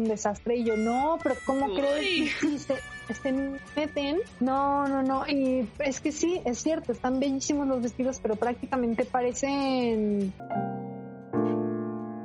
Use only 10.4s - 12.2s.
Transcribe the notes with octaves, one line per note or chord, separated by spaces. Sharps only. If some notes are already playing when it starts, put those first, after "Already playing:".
Already playing: C3 A#3 F5
F5
C3 G3 A#3 G5
A#2 A3 D4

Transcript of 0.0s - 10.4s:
un desastre y yo no, pero ¿cómo crees que se, se, meten? No, no, no, y es que sí, es cierto, están bellísimos los vestidos, pero prácticamente parecen